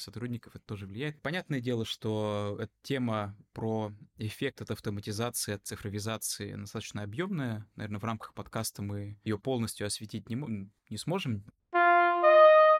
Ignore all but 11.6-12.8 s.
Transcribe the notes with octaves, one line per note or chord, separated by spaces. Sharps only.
F4
D#5